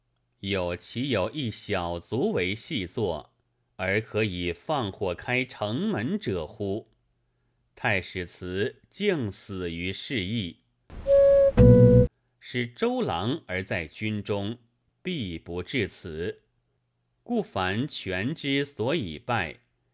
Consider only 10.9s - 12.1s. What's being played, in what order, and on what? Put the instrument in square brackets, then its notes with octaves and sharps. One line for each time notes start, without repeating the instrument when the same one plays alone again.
[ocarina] C#5
[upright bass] B1 A#2 [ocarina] B4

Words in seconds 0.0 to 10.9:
又岂有一小卒为细作而可以放火开城门者乎？太史慈竟死于事役，